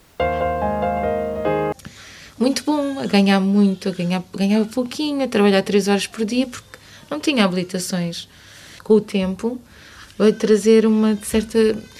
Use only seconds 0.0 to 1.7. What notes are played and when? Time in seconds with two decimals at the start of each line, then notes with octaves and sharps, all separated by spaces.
0.20 D#2 C5 F5
0.41 C5 F5
0.61 G#3 D#5 G#5
0.82 C5 F5
0.96 F5
1.03 D#2 A#4 D#5
1.36 D#5
1.45 D#3 G#4 C5